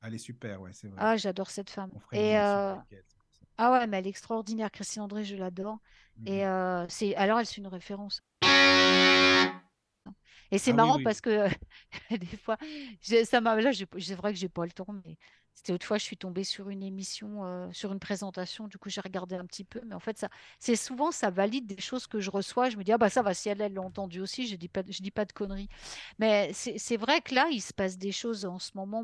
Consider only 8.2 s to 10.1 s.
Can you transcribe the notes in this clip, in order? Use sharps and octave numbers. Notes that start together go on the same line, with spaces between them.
F#3 C#4